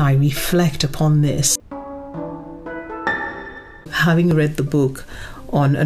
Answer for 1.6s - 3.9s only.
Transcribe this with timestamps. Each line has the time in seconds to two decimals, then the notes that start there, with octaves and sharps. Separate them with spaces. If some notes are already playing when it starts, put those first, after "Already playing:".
1.71 C#4
2.14 E3 D4
2.66 E4 B4
2.90 A4
3.07 A6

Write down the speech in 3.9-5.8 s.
having read the book on a